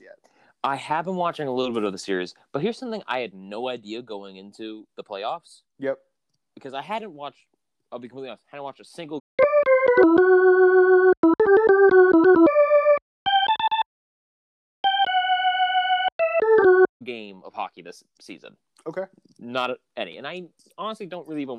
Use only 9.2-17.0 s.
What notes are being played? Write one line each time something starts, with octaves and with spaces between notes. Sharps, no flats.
C5
D5
C5
B4
F#4
E4
F#4
E4
A4
G4
A4
G4
F#4
E4
F#4
E4
D5
G5
A5
A5
A5
G5
F#5
E5
A4
G4
F#4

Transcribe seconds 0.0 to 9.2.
yet? I have been watching a little bit of the series, but here's something I had no idea going into the playoffs Yep. because I hadn't watched. I'll be completely honest. I hadn't watched a single